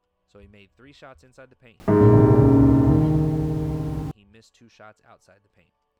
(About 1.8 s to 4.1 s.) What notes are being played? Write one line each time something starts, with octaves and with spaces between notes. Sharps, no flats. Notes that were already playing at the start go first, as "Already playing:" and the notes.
G#2
A#1 A#2
C2 C3
C#2 C#3
C#2 C#3
D#3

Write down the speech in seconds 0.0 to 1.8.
So he made three shots inside the paint.